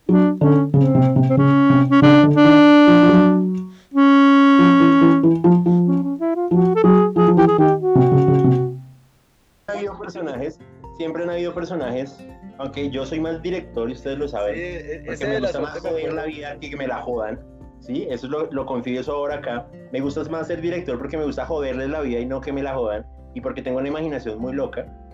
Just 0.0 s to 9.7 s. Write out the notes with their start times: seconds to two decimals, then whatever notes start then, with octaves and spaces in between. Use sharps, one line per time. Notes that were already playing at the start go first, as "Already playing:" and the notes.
0.09 F#3 D4
0.41 D3 C#4
0.73 C#3 C4
0.95 C3
1.16 C3
1.29 C4
1.37 C#3 C#4
1.70 C3
1.90 C#4
2.02 C#3 D4
2.23 D3
2.34 D4
2.45 D#3
2.87 F3
3.03 F3
3.09 F#3
3.94 C#4
4.59 F3
4.80 E3
5.01 E3
5.23 E3
5.44 F3
5.66 F3
5.87 C#4
6.03 C#4
6.20 E4
6.36 F4
6.51 F3 F#4
6.75 A4
6.84 F#3 G#4
7.15 F3 G#4
7.28 F3
7.37 E3 G4
7.47 G#4
7.58 D#3 G4
7.80 F#4
7.95 C3
8.12 C#3
8.28 C#3
8.44 C3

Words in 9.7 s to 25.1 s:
han habido personajes, siempre han habido personajes, aunque yo soy más director y ustedes lo Sí, saben, e- porque me gusta más joder la vida que que me la jodan, ¿sí? Eso es lo, lo confieso ahora acá. Me gusta más ser director porque me gusta joderles la vida y no que me la jodan, y porque tengo una imaginación muy loca.